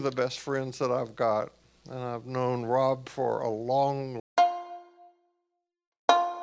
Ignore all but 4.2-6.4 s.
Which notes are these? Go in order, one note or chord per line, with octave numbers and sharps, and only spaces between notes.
F4
F4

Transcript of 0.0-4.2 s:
of the best friends that I've got. And I've known Rob for a long,